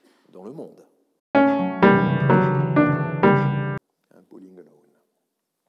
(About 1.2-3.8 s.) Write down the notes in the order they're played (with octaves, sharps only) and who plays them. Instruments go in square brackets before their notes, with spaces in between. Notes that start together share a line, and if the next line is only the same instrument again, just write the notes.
[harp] A3 [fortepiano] C#4
[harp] F#3
[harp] E3 [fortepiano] G3
[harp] C#3
C#3
[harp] D3 [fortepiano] F#3
[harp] D3
E3
[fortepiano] D4
[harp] D3
C#3
[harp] D3 [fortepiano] G3